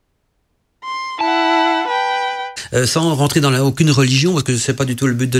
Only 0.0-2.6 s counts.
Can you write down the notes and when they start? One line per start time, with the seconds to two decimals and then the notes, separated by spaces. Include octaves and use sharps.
0.84 C6
1.20 E4 F#5 A5
1.87 B4 G5